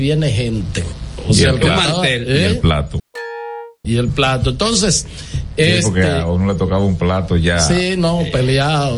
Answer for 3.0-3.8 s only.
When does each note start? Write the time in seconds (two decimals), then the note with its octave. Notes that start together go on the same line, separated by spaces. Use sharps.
3.15 A#4 G#5 A5